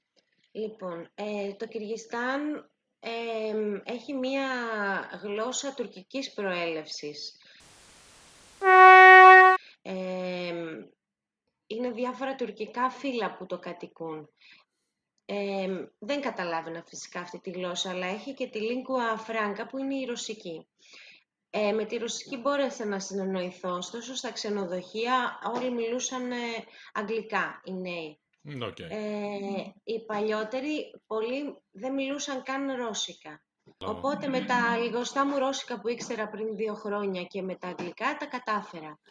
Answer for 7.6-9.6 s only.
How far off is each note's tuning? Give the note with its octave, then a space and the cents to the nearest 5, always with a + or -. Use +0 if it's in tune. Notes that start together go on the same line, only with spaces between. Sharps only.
F#4 +15